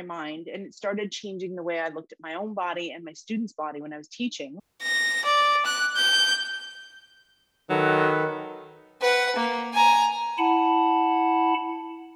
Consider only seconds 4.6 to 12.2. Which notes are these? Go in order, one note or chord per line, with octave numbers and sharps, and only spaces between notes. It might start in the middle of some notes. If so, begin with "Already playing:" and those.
A#6
D5
F#6
G6
D#3 F#3 A4 B4
B4 F#5
A#3
G#5 A#5
E4 F#5 A5 B5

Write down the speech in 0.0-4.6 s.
mind and it started changing the way I looked at my own body and my students' body when I was teaching,